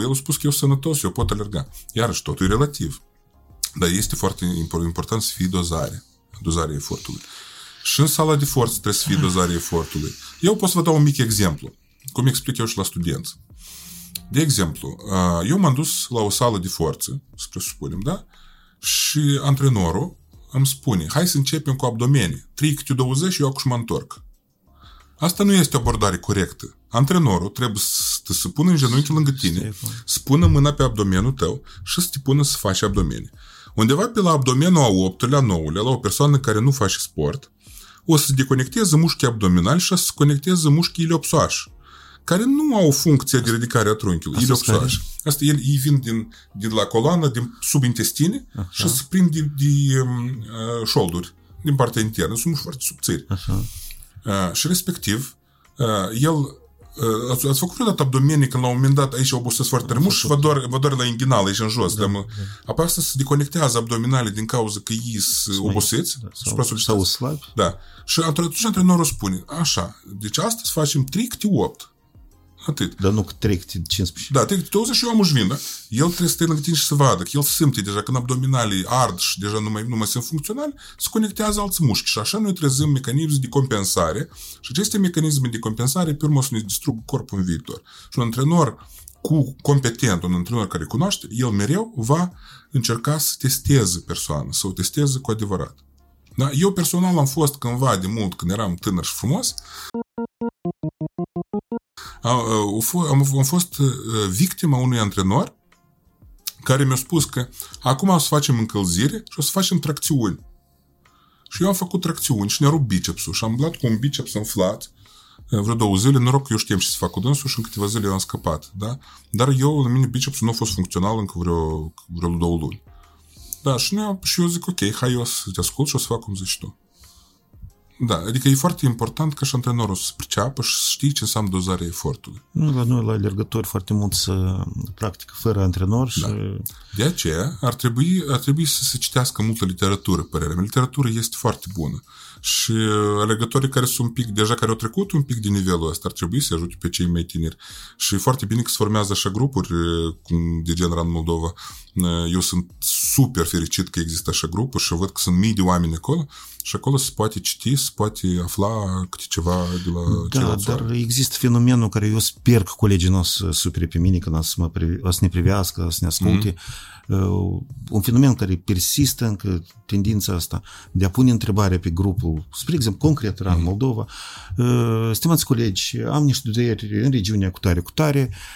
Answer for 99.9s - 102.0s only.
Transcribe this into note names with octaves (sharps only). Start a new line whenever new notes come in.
A#3
A#3
A#3
F3
D#3
D#3
F3
F3
G#3
A#3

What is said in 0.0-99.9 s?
El a spus că eu sunt sănătos, eu pot alerga. Iarăși, totul e relativ. Dar este foarte impor- important să fie dozare. Dozarea efortului. Și în sala de forță trebuie să fie dozarea efortului. Eu pot să vă dau un mic exemplu. Cum explic eu și la studenți. De exemplu, uh, eu m-am dus la o sală de forță, să presupunem, da? Și antrenorul îmi spune, hai să începem cu abdomenii. 3 câte 20 și eu acum mă întorc. Asta nu este o abordare corectă. Antrenorul trebuie să să pună în genunchi lângă tine, să pună mâna pe abdomenul tău și să te pună să faci abdomeni. Undeva pe la abdomenul a 8-lea, 9-lea, la o persoană care nu face sport, o să se deconecteze mușchii abdominali și o să se conecteze mușchii iliopsoași, care nu au funcția de ridicare a trunchiului, Asta iliopsoași. Asta el, ei vin din, din la coloană, din sub intestine și se prind de, de um, uh, șolduri din partea internă. Sunt mușchi foarte subțiri. Așa. Uh, și respectiv, uh, el uh, ați, ați făcut vreodată abdomenii când la un moment dat aici obosesc foarte tare mult și vă doare, vă doare la inghinal aici în jos. Da, da. Apoi asta se deconectează abdominale din cauza că ei sunt obosiți, Da, supra sau, sau slabi. Da. Și atunci antrenorul spune, așa, deci astăzi facem 3 câte 8. Atât. Dar nu că trec 15. Da, te, te și eu am vin, da? El trebuie să stai lângă tine și să vadă, că el simte deja când abdominalii ard și deja nu mai, nu mai sunt funcționali, se conectează alți mușchi și așa noi trezăm mecanisme de compensare și aceste mecanisme de compensare pe urmă să ne distrug corpul în viitor. Și un antrenor cu competent, un antrenor care cunoaște, el mereu va încerca să testeze persoana, să o testeze cu adevărat. Da? Eu personal am fost cândva de mult, când eram tânăr și frumos, am,